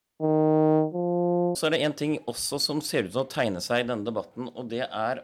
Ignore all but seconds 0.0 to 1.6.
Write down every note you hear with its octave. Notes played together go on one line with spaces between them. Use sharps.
D#3
F3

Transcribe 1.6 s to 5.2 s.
så er det en ting også som ser ut til å tegne seg i denne debatten, og det er